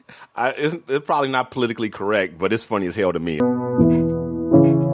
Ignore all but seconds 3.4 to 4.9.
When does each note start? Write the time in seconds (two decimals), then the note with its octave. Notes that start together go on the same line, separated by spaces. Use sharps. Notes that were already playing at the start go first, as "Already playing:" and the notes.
Already playing: B2 B3
3.78 E2 E3 B3 E4
4.51 C#3 E3 C#4 E4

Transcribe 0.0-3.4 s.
I, it's, it's probably not politically correct, but it's funny as hell to me.